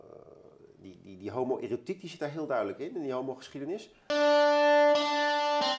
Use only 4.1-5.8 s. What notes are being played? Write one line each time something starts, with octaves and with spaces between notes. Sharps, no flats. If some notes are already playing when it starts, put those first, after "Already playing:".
Already playing: D4
D4
C4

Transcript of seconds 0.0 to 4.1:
die, die, die homoerotiek die zit daar heel duidelijk in, in die homogeschiedenis.